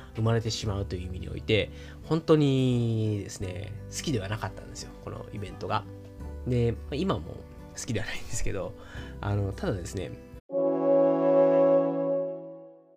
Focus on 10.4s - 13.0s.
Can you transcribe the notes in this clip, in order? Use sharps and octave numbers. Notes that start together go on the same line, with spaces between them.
E3 C#4 F#4 C#5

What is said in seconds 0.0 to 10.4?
生まれてしまうという意味において、本当にですね、好きではなかったんですよ、このイベントが。で、今も好きではないんですけど、あの、ただですね、